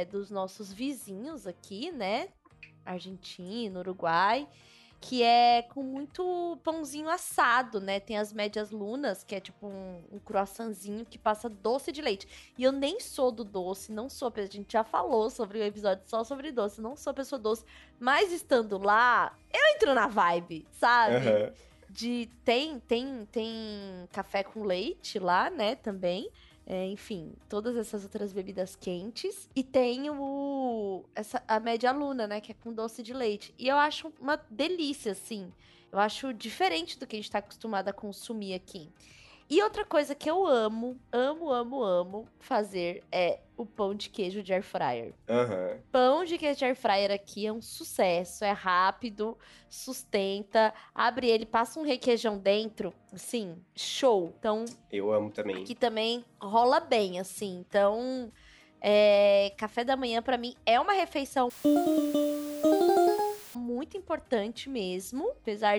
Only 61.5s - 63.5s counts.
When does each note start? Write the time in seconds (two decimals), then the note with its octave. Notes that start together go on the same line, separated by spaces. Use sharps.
61.65 D4 D5
61.76 F4 F5
61.86 D#4 D#5
61.98 D4 D5
62.14 D4 D5
62.64 D#4 D#5
62.72 G4 G5
62.81 F4 F5
62.88 G4 G5
62.97 F4 F5
63.07 G#4 G#5
63.18 G#4 G#5